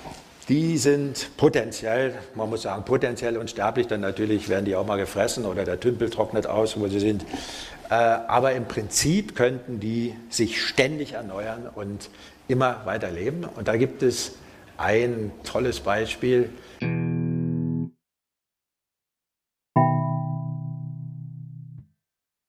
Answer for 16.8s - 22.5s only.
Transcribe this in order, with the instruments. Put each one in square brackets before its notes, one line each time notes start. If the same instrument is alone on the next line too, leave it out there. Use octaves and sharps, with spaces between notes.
[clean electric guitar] E2 B2
[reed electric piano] B2 D#3 [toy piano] E5 G5 B5